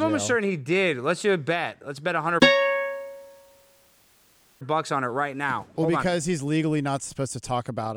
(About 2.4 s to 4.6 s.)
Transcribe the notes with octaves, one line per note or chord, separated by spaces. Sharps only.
C#5 A#5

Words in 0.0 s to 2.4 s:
jail. almost certain he did. Let's do a bet. Let's bet hundred